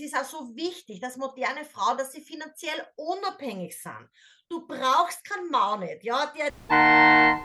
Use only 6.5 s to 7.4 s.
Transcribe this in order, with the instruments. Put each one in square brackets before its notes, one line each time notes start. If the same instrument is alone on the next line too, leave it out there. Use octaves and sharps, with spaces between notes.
[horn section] D#3 A#3 F#5 A5 A#5 C6